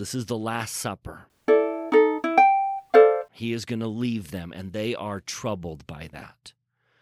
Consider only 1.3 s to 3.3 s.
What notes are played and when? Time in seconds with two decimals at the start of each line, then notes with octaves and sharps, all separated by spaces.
1.48 E4 A4 D5
1.92 D#4 A4
2.24 E4
2.38 G5
2.94 A4 C5 D5 F5